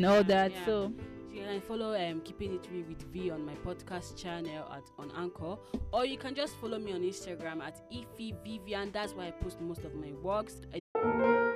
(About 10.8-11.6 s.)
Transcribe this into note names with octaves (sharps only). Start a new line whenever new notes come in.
A4
D#2 A#4
C5
A#4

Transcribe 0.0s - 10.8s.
all yeah, that. yeah. So, can follow um, Keeping It Real with V on my podcast channel at on Anchor, or you can just follow me on Instagram at Ify Vivian. That's where I post most of my works. I